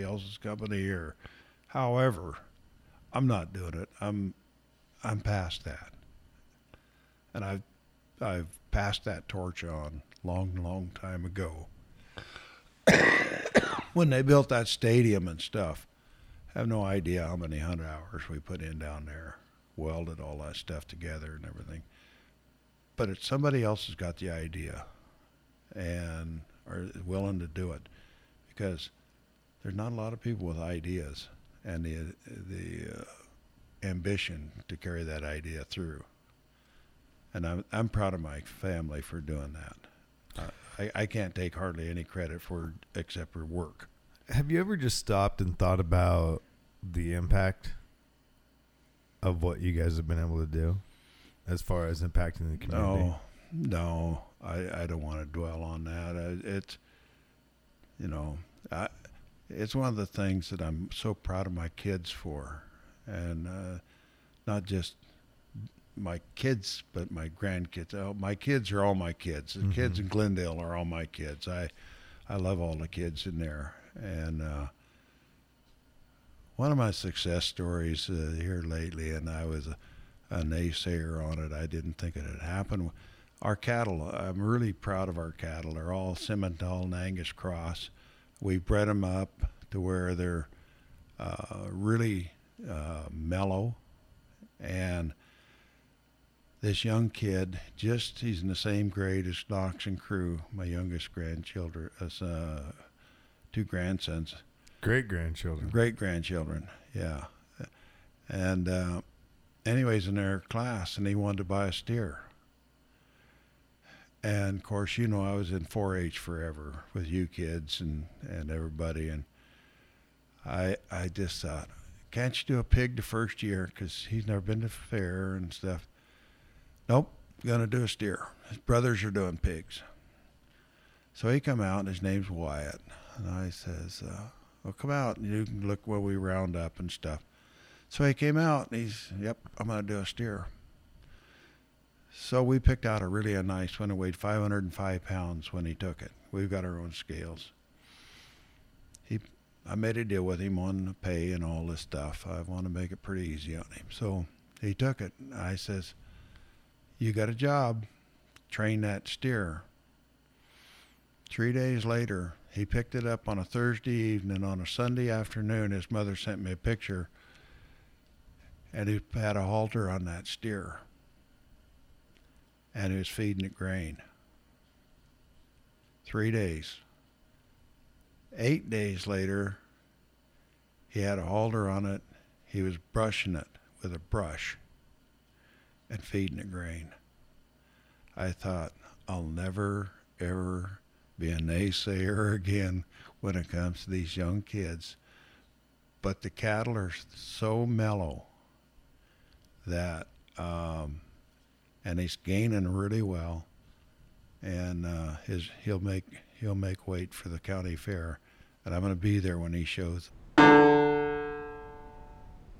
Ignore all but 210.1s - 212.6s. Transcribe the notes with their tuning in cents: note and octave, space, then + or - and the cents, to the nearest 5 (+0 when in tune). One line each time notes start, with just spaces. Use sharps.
D3 +0 A#5 -40